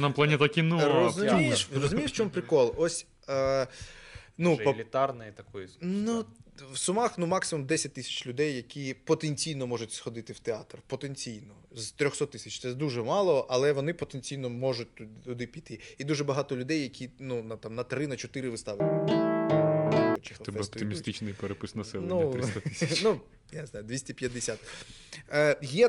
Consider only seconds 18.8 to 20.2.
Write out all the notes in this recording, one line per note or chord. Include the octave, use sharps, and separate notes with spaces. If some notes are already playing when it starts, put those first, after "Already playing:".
Already playing: D#3 E3 G3
A3 E4
A2 D#3
A2
B2 A3 E4